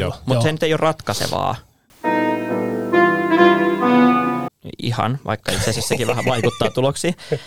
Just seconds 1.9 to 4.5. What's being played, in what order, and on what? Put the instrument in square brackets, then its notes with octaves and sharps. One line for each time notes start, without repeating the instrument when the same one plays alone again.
[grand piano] A#2 G3 B3 E4 A4 [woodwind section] D#4
[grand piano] A#2 G3 B3 E4 A4
[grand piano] G2 E3 G3 [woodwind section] F4
[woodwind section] E4
[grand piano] G2 E3 G3 [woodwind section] F4
[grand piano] E2 C#3 F3 [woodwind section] B3
[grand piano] C#3 F3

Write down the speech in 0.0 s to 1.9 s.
Joo. Mutta se nyt ei ole ratkaisevaa